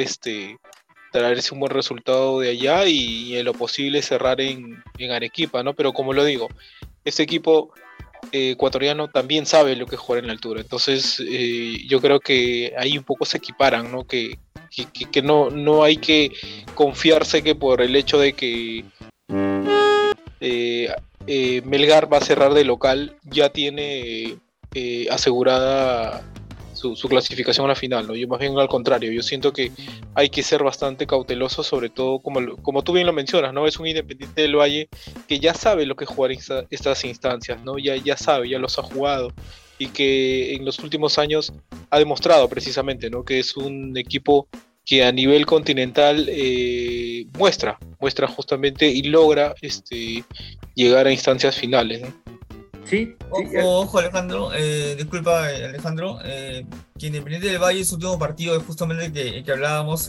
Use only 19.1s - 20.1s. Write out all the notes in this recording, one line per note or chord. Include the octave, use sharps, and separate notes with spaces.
G2
G#4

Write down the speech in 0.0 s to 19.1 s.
este, traerse un buen resultado de allá y, en lo posible cerrar en, en, Arequipa, ¿no? Pero como lo digo, este equipo ecuatoriano también sabe lo que es jugar en la altura, entonces eh, yo creo que ahí un poco se equiparan, ¿no? Que, que, no, no hay que confiarse que por el hecho de que